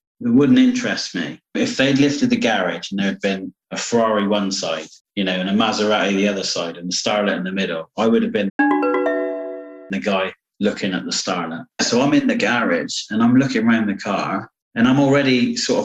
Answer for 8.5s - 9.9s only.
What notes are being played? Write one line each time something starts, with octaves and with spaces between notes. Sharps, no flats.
D4
F#4
B4
F#4
E5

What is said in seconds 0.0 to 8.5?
It wouldn't interest me. If they'd lifted the garage and there'd been a Ferrari one side, you know, and a Maserati the other side and the Starlet in the middle, I would have been